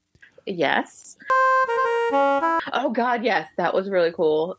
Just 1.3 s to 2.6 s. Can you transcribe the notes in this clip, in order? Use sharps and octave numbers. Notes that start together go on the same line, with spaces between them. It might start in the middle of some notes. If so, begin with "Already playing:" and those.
Already playing: C5
A#4
C5
A#4
C#4
E4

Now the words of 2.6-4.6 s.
Oh God, yes, that was really cool.